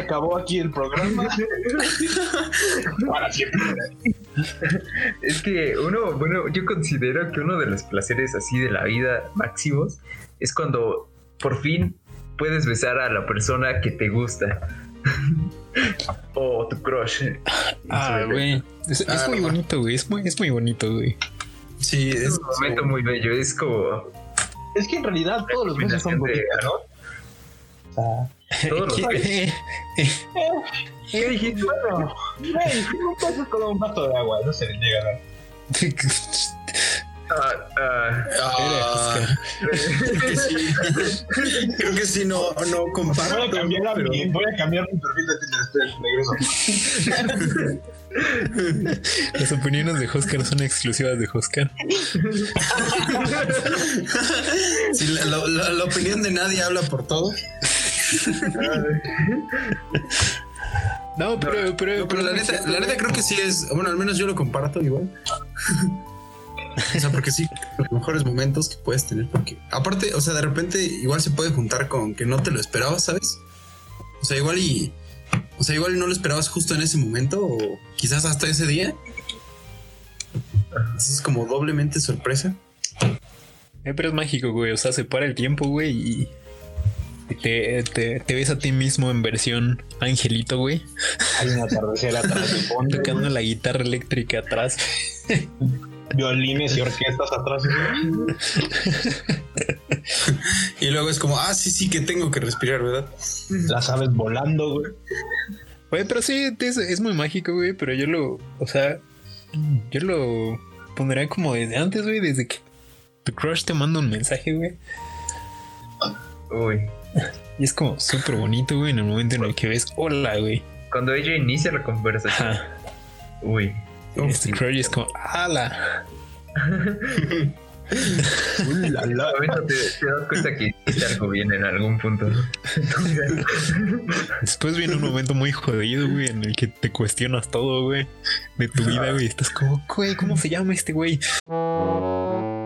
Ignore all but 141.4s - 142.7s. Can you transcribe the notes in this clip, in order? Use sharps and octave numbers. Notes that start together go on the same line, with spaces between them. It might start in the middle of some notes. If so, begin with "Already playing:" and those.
E3
F#2
F#3
A2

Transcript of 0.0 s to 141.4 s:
Acabó aquí el programa. Para siempre. Es que uno, bueno, yo considero que uno de los placeres así de la vida máximos es cuando por fin puedes besar a la persona que te gusta. O tu crush. Ah, güey. Es, es Ah, muy no. bonito, güey. Es muy, es muy bonito, güey. Sí, Es es un momento muy bello, es como Es que en realidad todos los meses son bonitos, ¿no? O sea, todos los ¿Qué? ¿Qué dijiste? bueno, güey, un paso con un vaso de agua, no se le llega a Ah, ah, Ah, creo que sí. Creo que sí, no, no comparto. Voy a cambiar, pero- mi, voy a cambiar mi perfil de Tinder. Las opiniones de Oscar son exclusivas de Oscar. Sí, la, la- la- la opinión de nadie habla por todo. No, pero, pero, No, pero la neta, la neta creo que sí es. Bueno, al menos yo lo comparto igual. O sea, porque sí, los mejores momentos que puedes tener. Porque aparte, o sea, de repente igual se puede juntar con que no te lo esperabas, ¿sabes? O sea, igual y. O sea, igual y no lo esperabas justo en ese momento o quizás hasta ese día. Entonces es como doblemente sorpresa. Eh, pero es mágico, güey. O sea, se para el tiempo, güey, y y te, te, te ves a ti mismo en versión angelito, güey, Hay un atardecer atrás de fondo. tocando la guitarra eléctrica atrás. Violines y orquestas atrás. Y luego es como, ah, sí, sí, que tengo que respirar, ¿verdad? Las aves volando, güey. Güey, pero sí, es, es muy mágico, güey, pero yo lo, o sea, yo lo pondría como desde antes, güey, desde que tu crush te manda un mensaje, güey. uy. Y es como súper bonito, güey, en el momento en el que ves, hola, güey. Cuando ella inicia la conversación. Ajá. Uy. Este crush es como, ala. La, la. A veces te, te das cuenta que hiciste algo bien en algún punto. Después viene un momento muy jodido, güey, en el que te cuestionas todo, güey, de tu vida, güey. Estás como, güey, ¿cómo se llama este güey?